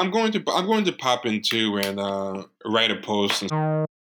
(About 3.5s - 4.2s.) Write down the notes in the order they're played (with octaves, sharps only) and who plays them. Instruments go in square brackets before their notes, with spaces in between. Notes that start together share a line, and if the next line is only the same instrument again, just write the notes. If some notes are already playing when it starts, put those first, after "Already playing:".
Already playing: [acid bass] D#3